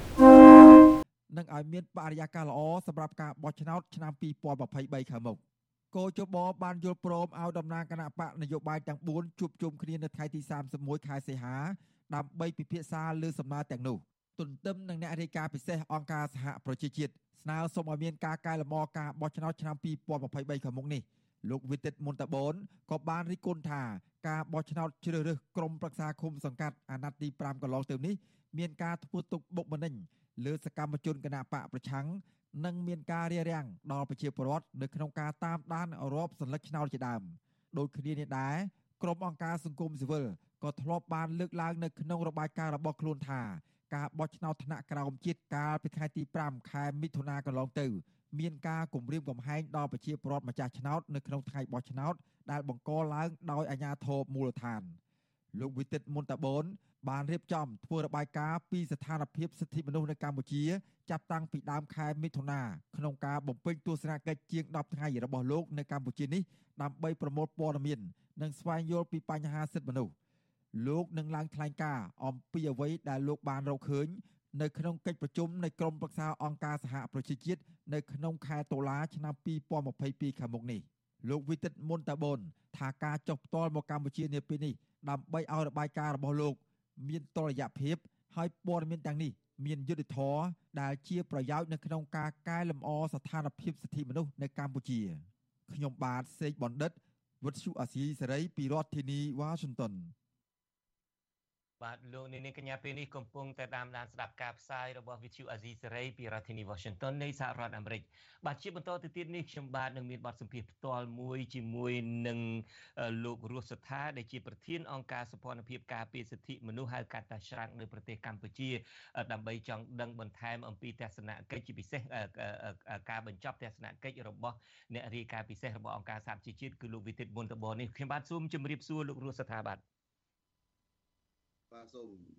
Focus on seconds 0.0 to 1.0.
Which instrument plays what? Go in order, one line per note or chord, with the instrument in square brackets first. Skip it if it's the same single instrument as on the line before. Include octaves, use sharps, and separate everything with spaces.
[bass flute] C4 [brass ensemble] D#4 C5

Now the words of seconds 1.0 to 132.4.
និងឲ្យមានបរិយាកាសល្អសម្រាប់ការបោះឆ្នោតឆ្នាំ 2023ខាងមុខ គោជបបានយល់ព្រមឲ្យតំណាងគណៈបកនយោបាយទាំង4ជួបជុំគ្នានៅថ្ងៃទី 31ខែសីហា ដើម្បីពិភាក្សាលើសំណើទាំងនោះទន្ទឹមនឹងអ្នករាយការណ៍ពិសេសអង្គការសហប្រជាជាតិស្នើសុំឲ្យមានការកែលម្អការបោះឆ្នោតឆ្នាំ 2023ខាងមុខនេះ លោកវិទិតមុនតាបូនក៏បានរិះគន់ថា ការបោះឆ្នោតជ្រើសរើសក្រុមប្រឹក្សាឃុំសង្កាត់អាណត្តិទី5កន្លងទៅនេះ មានការធ្វើទុកបុកម្នេញលើសកម្មជនគណបកប្រឆាំងនិងមានការរារាំងដល់ប្រជាពលរដ្ឋនៅក្នុងការតាមដានរបសัญลักษณ์ឆ្នោតជាដើមដោយគ្នានេះដែរក្រុមអង្គការសង្គមស៊ីវិលក៏ធ្លាប់បានលើកឡើងនៅក្នុងរបាយការណ៍របស់ខ្លួនថា ការបោះឆ្នោតថ្នាក់ក្រោមជាតិកាលពីថ្ងៃទី5ខែមិថុនាកន្លងទៅ មានការគម្រាមកំហែងដល់ប្រជាពលរដ្ឋម្ចាស់ឆ្នោតនៅក្នុងថ្ងៃបោះឆ្នោតដែលបង្កឡើងដោយអាជ្ញាធរមូលដ្ឋានលោកវិទិតមុនតាបូនបានរៀបចំធ្វើរបាយការណ៍ពីស្ថានភាពសិទ្ធិមនុស្សនៅកម្ពុជាចាប់តាំងពីដើមខែមិថុនា ក្នុងការបំពេញទស្សនកិច្ចជាង10ថ្ងៃរបស់លោកនៅកម្ពុជានេះ ដើម្បីប្រមូលព័ត៌មាននិងស្វែងយល់ពីបញ្ហាសិទ្ធិមនុស្សលោកនឹងឡើងថ្លែងការណ៍អំពីអ្វីដែលលោកបានរកឃើញនៅក្នុងកិច្ចប្រជុំនៃក្រុមប្រឹក្សាអង្គការសហប្រជាជាតិនៅក្នុងខែតុលាឆ្នាំ 2022ខាងមុខនេះ លោកវិទិតមុនតាបូនថាការចុះផ្ទាល់មកកម្ពុជានាពេលនេះដើម្បីឲ្យរបាយការណ៍របស់លោកមានតុល្យភាពហើយព័ត៌មានទាំងនេះមានយុទ្ធធរដែលជាប្រយោជន៍នៅក្នុងការកែលម្អស្ថានភាពសិទ្ធិមនុស្សនៅកម្ពុជាខ្ញុំបាទសេកបណ្ឌិតវុទ្ធុអាស៊ីសេរីពីរដ្ឋធានីវ៉ាស៊ីនតោន បាទលោកនាងកញ្ញាពេលនេះកំពុងតែតាមដានស្ដាប់ការផ្សាយរបស់ Vithu Azizi Serai ពីរដ្ឋធានី Washington នៃសហរដ្ឋអាមេរិក បាទជាបន្តទៅទៀតនេះខ្ញុំបាទនឹងមានបទសម្ភាសន៍ផ្ទាល់មួយជាមួយនឹងលោករស់សថា ដែលជាប្រធានអង្គការសម្ព័ន្ធភាពការពារសិទ្ធិមនុស្សហៅកាត់តាច្រាំងនៅប្រទេសកម្ពុជាដើម្បីចង់ដឹងបន្ថែមអំពីទស្សនកិច្ចជាពិសេសការបញ្ចប់ទស្សនកិច្ចរបស់អ្នករាយការណ៍ពិសេសរបស់អង្គការសហជីវជាតិគឺលោកវិទិតមុនតបនេះខ្ញុំបាទសូមជម្រាបសួរលោករស់សថាបាទបាទសូម